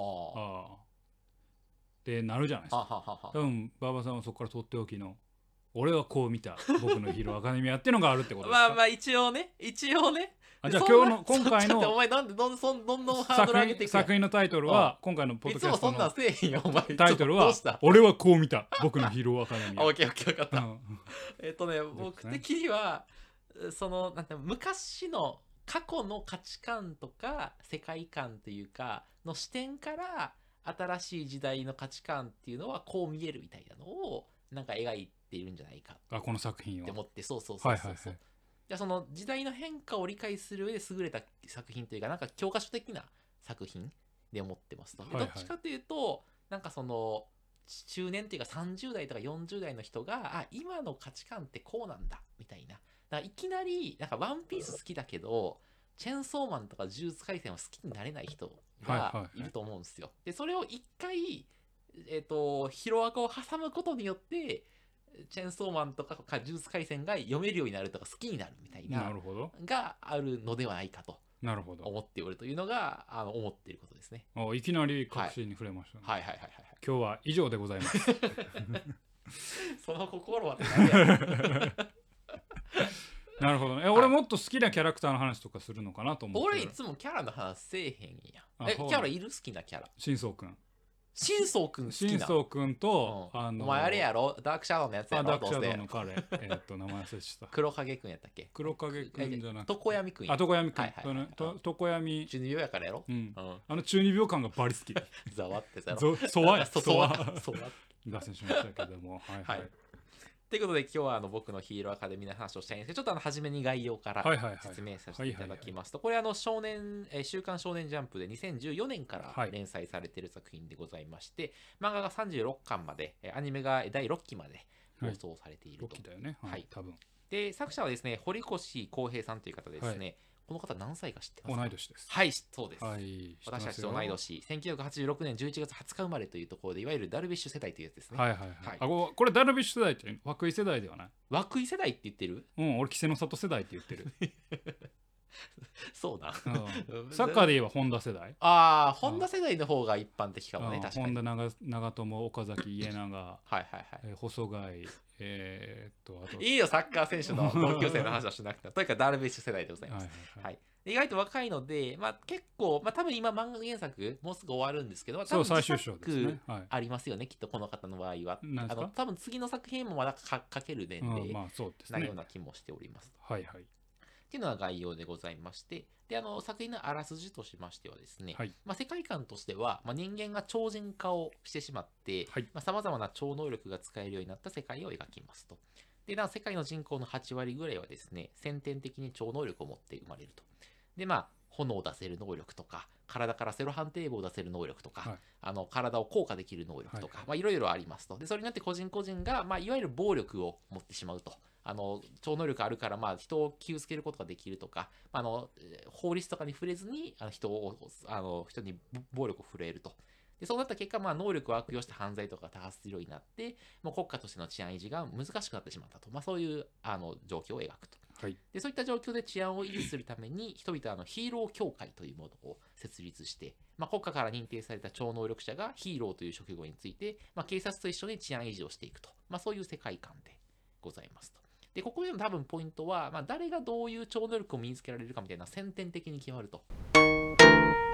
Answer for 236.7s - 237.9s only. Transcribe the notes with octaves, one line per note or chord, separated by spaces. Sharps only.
D#3 C#6
D2 E3 A#4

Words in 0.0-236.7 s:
あああってなるじゃないですか。ははは多分馬場さんはそこからとっておきの「俺はこう見た。僕のヒーローアカデミア」っていうのがあるってことですか、まあまあ一応ね、一応ね。あじゃあ今日の今回ちょっとおの前なんでどんどんどんどんハード作ル上げて作品のタイトルは今回のポッドキャストの。タイトルはどうした「俺はこう見た。僕のヒーローアカデミあ、ア オッケーオッケー、分かっ」た。うん。えっとね、僕的には、その、なんて昔の過去の価値観とか世界観というか、の視点から、新しい時代の価値観っていうのはこう見えるみたいなのを、なんか描いているんじゃないかあこの作品はって思って、そうそうそうそうそう。その時代の変化を理解する上で優れた作品というか、なんか教科書的な作品で思ってますと。ではいはいどっちかというと、なんかその、中年っていうか30代とか40代の人が、あ、今の価値観ってこうなんだ、みたいな。だからいきなり、なんかワンピース好きだけど、チェーンソーマンとか呪術廻戦は好きになれない人はいはいはいがいると思うんですよ。で、それを一回、えっ、と、ヒロアカを挟むことによって、チェーンソーマンとかか呪術廻戦が読めるようになるとか好きになるみたいななるほど。があるのではないかとなるほど。思っておるというのがあの思っていることですね。あいきなり確信に触れましたね、はい。はいはいはいはい。今日は以上でございます。その心は。なるほど。ねえ俺もっと好きなキャラクターの話とかするのかなと思って。俺いつもキャラの話せえへんや。ん。え、キャラいる？好きなキャラ。新宗くん新宗くん好きな。新宗くんと、うん。あのお前あれやろ？ダークシャドウのやつやあろダークシャドウの彼。えーっと名前忘れした。黒影くんやったっけ？黒影くんじゃなくて。床闇くんやあ床闇くん、はいはいはい。闇。中二病やからやろ？うん。うん。あの中二病感がバリ好き。ざわってさ。やろ。ぞそわやそそわわ。そわ。脱線しましたけども。はいはい、はい ということで今日はあの僕のヒーローアカデミーの話をしたいんですけどちょっとあの初めに概要から説明させていただきますとこれあの少年、えー週刊少年ジャンプで2014年かはいら連載されている作品でございまして、漫画が36巻までえーアニメが第6期まで 放送されているロと、はい、はい。多分。で作者はですね堀越康平さんという方ですね、この方何歳か知ってますか？同い年です。はいそうです、はい私たちと同い年。1986年11月20日生まれというところでいわゆるダルビッシュ世代というやつですね、はいはいはい、はい。あここれダルビッシュ世代って涌井世代ではない？涌井世代って言ってる？うん俺稀勢の里世代って言ってる、そうだ。うん。サッカーで言えば本田世代？ああ、ホンダ世代の方が一般的かもね、うん。確かに。本田長長友岡崎家長、 はいはいはい。えー細貝えーっとあと。いいよ、サッカー選手の 同級生の話はしなくても。とにかくダルビッシュ世代でございます。はいはいはい。はい、意外と若いので、まあ、結構、まあ、多分今漫画原作もうすぐ終わるんですけど、多分最終章ですね。はい。ありますよね、きっとこの方の場合は。あの多分次の作品もまだか書ける年齢うんまあそうですね。なような気もしております。はいはいっていうのが概要でございまして、であの作品のあらすじとしましてはですね、はいまあ、世界観としては、まあ、人間が超人化をしてしまってはいさまざ、まな超能力が使えるようになった世界を描きますと。で、な世界の人口の8割ぐらいはですね、先天的に超能力を持って生まれると。で、まあ、炎を出せる能力とか、体からセロハンテープを出せる能力とか、はい。あの体を硬化できる能力とか、はいろいろありますと。でそれによって個人個人が、まあ、いわゆる暴力を持ってしまうと。あの超能力あるから、まあ、人を傷つけることができるとか、まあ、あのえー法律とかに触れずにあの人をあの人に暴力を振るえると。でそうなった結果、まあ、能力を悪用して犯罪とか多発するようになって、もう国家としての治安維持が難しくなってしまったと、まあ、そういうあの状況を描くと。はいでそういった状況で治安を維持するために 人々はあのヒーロー協会というものを設立して、まあ、国家から認定された超能力者がヒーローという職業について、まあ、警察と一緒に治安維持をしていくと、まあ、そういう世界観でございますと。でここでの多分ポイントは、まあ、誰がどういう超能力を身につけられるかみたいな先天的に決まると。